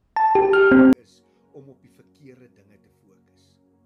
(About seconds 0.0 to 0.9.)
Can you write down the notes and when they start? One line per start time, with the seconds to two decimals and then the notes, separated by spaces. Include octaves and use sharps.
0.16 A5
0.35 G4
0.53 F6
0.72 C4